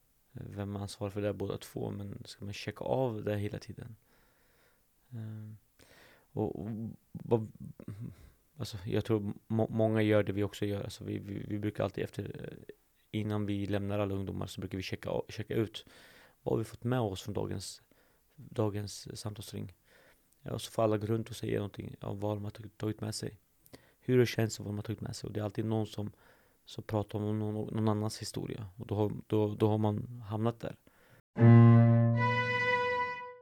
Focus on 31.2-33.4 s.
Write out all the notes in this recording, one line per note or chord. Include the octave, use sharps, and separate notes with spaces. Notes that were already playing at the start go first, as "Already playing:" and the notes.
A#2
B4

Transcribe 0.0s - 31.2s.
Vem ansvarar för det båda två, men ska man checka av det hela tiden? Eh, och, och alltså jag tror må, många gör det vi också gör. Alltså vi, vi, vi, brukar alltid efter, innan vi lämnar alla ungdomar så brukar vi checka, checka ut vad har vi fått med oss från dagens, dagens samtalsring. Ja, och så får alla gå runt och säga någonting om vad de har tagit med sig. Hur det känns och vad de har tagit med sig. Och det är alltid någon som, som pratar om någon, någon annans historia. Och då har, då, då har man hamnat där.